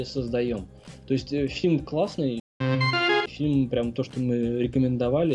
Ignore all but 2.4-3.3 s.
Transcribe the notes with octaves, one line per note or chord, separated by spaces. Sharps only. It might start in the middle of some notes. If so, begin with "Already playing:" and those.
C3
C6
F4
G#4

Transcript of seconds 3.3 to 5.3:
фильм прям то, что мы рекомендовали,